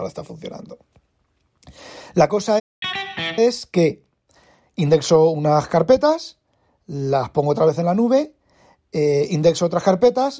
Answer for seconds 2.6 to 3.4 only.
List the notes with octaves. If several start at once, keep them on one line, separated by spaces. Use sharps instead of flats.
F#4
G4
E3